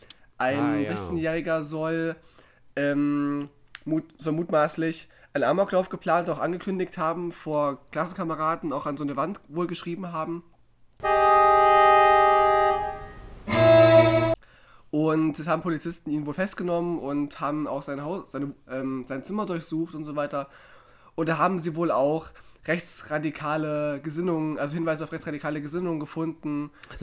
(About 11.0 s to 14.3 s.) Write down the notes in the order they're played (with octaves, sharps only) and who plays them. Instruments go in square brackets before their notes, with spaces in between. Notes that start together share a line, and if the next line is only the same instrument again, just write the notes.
[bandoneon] G4 G#4 D#5
[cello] A#2 E4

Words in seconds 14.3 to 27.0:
Und das haben Polizisten ihn wohl festgenommen und haben auch sein Haus, seine, ähm, sein Zimmer durchsucht und so weiter. Und da haben sie wohl auch rechtsradikale Gesinnungen, also Hinweise auf rechtsradikale Gesinnungen gefunden.